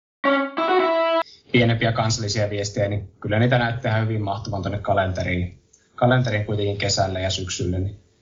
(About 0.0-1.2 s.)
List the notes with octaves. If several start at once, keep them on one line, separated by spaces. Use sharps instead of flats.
C#4
E4
F#4
E4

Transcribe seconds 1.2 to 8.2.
pienempiä kansallisia viestejä, niin kyllä niitä näyttää hyvin mahtuvan tuonne kalenteriin. Kalenteriin kuitenkin kesällä ja syksyllä, niin